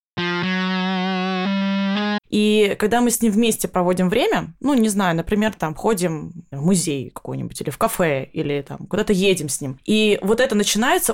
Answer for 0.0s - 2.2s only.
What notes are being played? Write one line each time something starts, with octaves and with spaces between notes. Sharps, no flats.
F3
F#3
G3
G#3